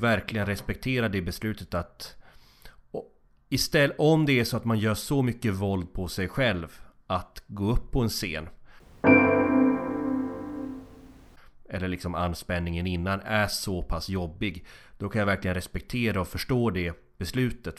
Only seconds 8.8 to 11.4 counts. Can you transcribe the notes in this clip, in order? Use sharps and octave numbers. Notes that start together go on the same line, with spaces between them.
G1 C4 D7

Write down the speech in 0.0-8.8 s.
verkligen respektera det beslutet att Istället, om det är så att man gör så mycket våld på sig själv Att gå upp på en scen